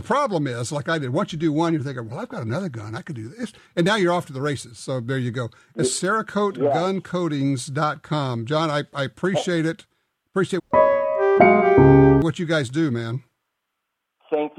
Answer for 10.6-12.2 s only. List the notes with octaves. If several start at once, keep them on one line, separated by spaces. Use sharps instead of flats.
C#5 D#5 B5
G4
F#3 G#3 F5 C#7
G4
C#2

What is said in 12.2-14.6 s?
what you guys do, man. Thank